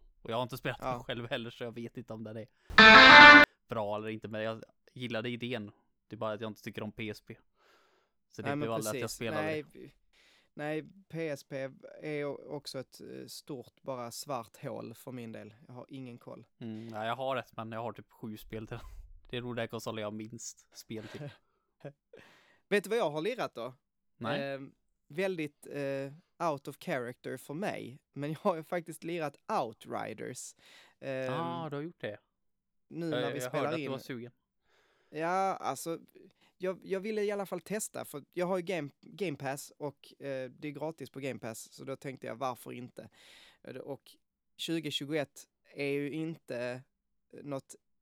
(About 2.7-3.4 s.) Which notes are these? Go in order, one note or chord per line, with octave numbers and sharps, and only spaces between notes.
A3
C4
D4
D4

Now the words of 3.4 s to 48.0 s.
bra eller inte men jag gillade idén. Det är bara att jag inte tycker om PSP. Så det Nej, blev aldrig att jag spelade nej, det. Nej, PSP är också ett eh, stort, bara svart hål för min del. Jag har ingen koll. Mm, ja, jag har ett men jag har typ sju spel till den. Det är nog den konsolen jag har minst spel till. Vet du vad jag har lirat då? Nej. Eh, väldigt eh, out of character för mig, men jag har ju faktiskt lirat Outriders. Eh, Ja, ah, du har gjort det. nu Jag, när vi jag spelar hörde att in. du var sugen. Ja, alltså, jag, jag ville i alla fall testa, för jag har ju Game, game Pass och eh, det är gratis på Game Pass, så då tänkte jag varför inte? Eh, Och 2021 är ju inte något